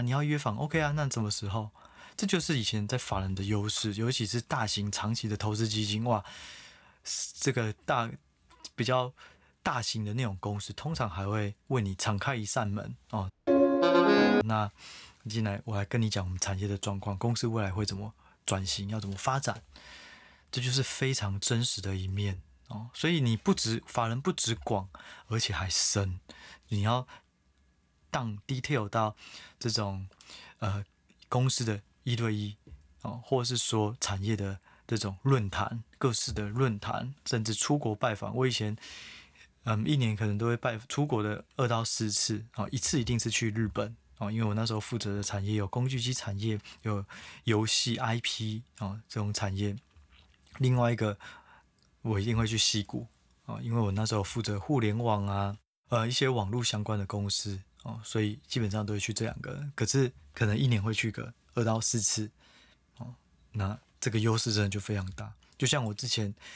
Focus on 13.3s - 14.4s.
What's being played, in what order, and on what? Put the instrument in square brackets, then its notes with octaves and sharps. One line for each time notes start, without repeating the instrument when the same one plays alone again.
[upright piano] C#4 F4
[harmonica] F3
F3
G#3
[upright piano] B3 D#4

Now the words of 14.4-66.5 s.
那进来，我来跟你讲我们产业的状况，公司未来会怎么转型，要怎么发展，这就是非常真实的一面哦。所以你不止法人不止广，而且还深，你要。当 detail 到 这种呃公司的一对一哦，或者是说产业的这种论坛、各式的论坛，甚至出国拜访。我以前嗯一年可能都会拜出国的二到四次啊，一次一定是去日本啊，因为我那时候负责的产业有工具机产业，有 游戏 IP 啊这种产业。另外一个我一定会去西谷啊，因为我那时候负责互联网啊呃一些网络相关的公司。哦，所以基本上都会去这两个，可是可能一年会去个二到四次，那这个优势真的就非常大。就像我之前